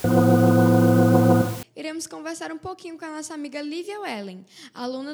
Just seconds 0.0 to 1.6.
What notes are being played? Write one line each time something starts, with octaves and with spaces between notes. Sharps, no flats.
A2 F3 B3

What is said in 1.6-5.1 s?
iremos conversar um pouquinho com a nossa amiga Lívia Wellen, aluna